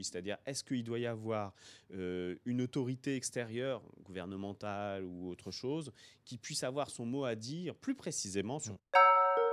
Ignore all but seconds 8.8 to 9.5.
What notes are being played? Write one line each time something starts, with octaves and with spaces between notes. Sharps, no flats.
C#5 F#5 A#5 E6 G6
A#4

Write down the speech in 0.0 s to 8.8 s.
C'est-à-dire, est-ce qu'il doit y avoir euh, une autorité extérieure, gouvernementale ou autre chose, qui puisse avoir son mot à dire plus précisément sur mm.